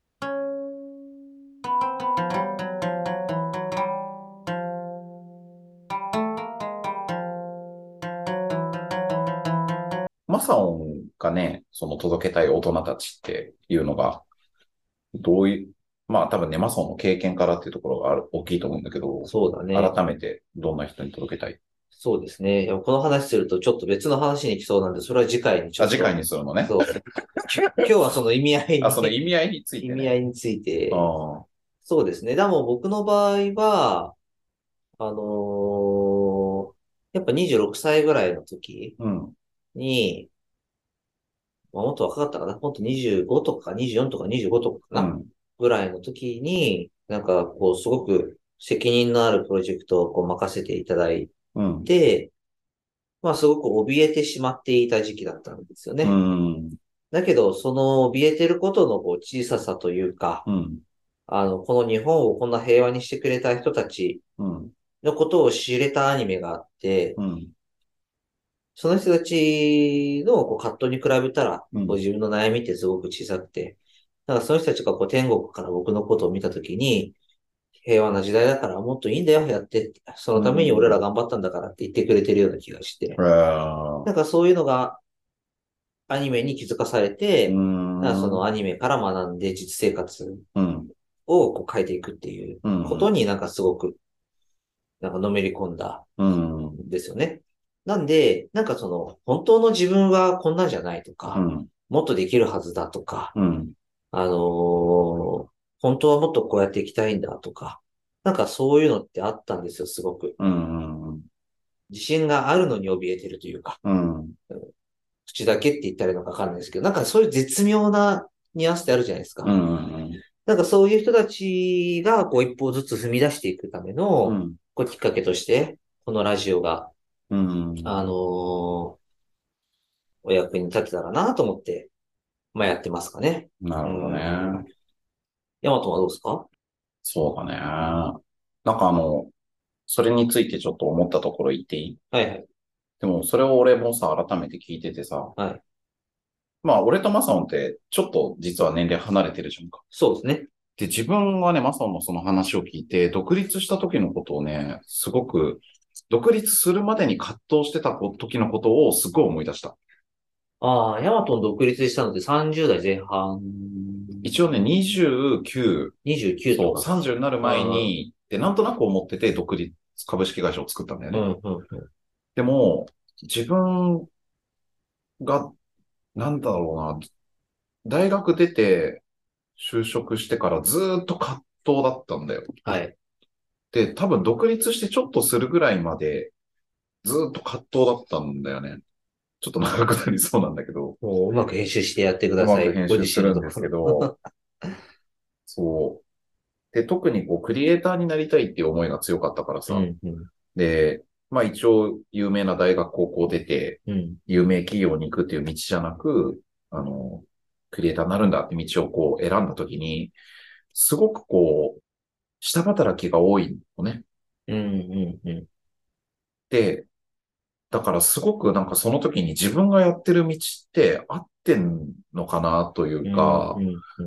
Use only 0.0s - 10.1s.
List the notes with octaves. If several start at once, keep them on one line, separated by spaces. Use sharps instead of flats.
C#4
B3
C4
B3
F3
F#3 G3
F#3
F3
F#3
E3
F#3
F#3
G3
F3
G3
A3
A#3
G#3
G3
F3
F3
F#3
E3
F3
F#3
E3
F3
E3
F3
F#3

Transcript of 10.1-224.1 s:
マサオンがね、その届けたい大人たちっていうのが、どういう、まあ多分ね、マサオンの経験からっていうところがある大きいと思うんだけど、そうだね。改めてどんな人に届けたいそうですね。この話するとちょっと別の話に来そうなんで、それは次回にちょあ、っと。次回にするのね。そう。今日は その意味合いに、あ、その意味合いについてね。意味合いについて、あそうですね。でも僕の場合は、あのー やっぱ26歳ぐらいの時あうん。に、まあ、もっと若かったかなもっと25とか24とか25とかかな、うん。ぐらいの時に、なんかこうすごく責任のあるプロジェクトをこう任せていただいうん。て、まあすごく怯えてしまっていた時期だったんですよね。うん。だけど、その怯えてることのこう小ささというか、うん。あの、この日本をこんな平和にしてくれた人たちうん。のことを知れたアニメがあって、うん。その人たちのこう葛藤に比べたら、自分の悩みってすごく小さくて、だからその人たちがこう天国から僕のことを見たときに、平和な時代だからもっといいんだよ、やって。そのために俺ら頑張ったんだからって言ってくれてるような気がして。あなんかそういうのがアニメに気づかされて、そのアニメから学んで実生活うん。をこう変えていくっていううん。ことになんかすごく、なんかのめり込んだうん。んですよね。なんで、なんかその、本当の自分はこんなんじゃないとか、うん。もっとできるはずだとか、うん。あのー本当はもっとこうやっていきたいんだとか、なんかそういうのってあったんですよ、すごく。うん。自信があるのに怯えてるというか、うん。口だけって言ったらいいのかわかんないですけど、なんかそういう絶妙なニュアンスってあるじゃないですか。うん。なんかそういう人たちがこう一歩ずつ踏み出していくための、うん。こうきっかけとして、このラジオが、うん。あのーお役に立てたらなと思って、まあやってますかね。なるほどね。ヤマトはどうですか？そうだね。なんかあの、それについてちょっと思ったところ言っていい？はいはい。でも、それを俺もさ、改めて聞いててさ。はい。まあ、俺とマサオンって、ちょっと実は年齢離れてるじゃんか。そうですね。で、自分はね、マサオンのその話を聞いて、独立した時のことをね、すごく、独立するまでに葛藤してた時のことをすごい思い出した。ああ、ヤマトン独立したのって30代前半、一応ね、29、29そう、とか。30になる前に、で、なんとなく思ってて、独立 株式会社を作ったんだよね。うんうんうん。でも、自分が、なんだろうな、大学出て就職してからずーっと葛藤だったんだよ。はい。で、多分独立してちょっとするぐらいまでずーっと葛藤だったんだよね。ちょっと長くなりそうなんだけど、もううまく編集してやってくうださい。まく編集するんですけど、そう。で、特にこう、クリエイターになりたいっていう思いが強かったからさ、うんうんで、まあ一応有名な大学高校出て、うん。有名企業に行くっていう道じゃなく、あの、クリエイターになるんだって道をこう選んだときに、すごくこう、下働きが多いのね。うんうんうん。で、だからすごくなんかその時に自分がやってる道って合ってんのかなというか